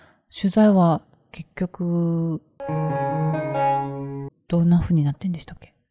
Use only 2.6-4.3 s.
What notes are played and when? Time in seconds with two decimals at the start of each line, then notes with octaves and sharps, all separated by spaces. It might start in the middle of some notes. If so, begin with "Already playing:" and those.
Already playing: C#4
2.69 D#3
2.90 C#3 C#4
3.11 D#3
3.33 C#3 D#4
3.54 C#4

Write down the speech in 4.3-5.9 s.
どんな風になってんでしたっけ？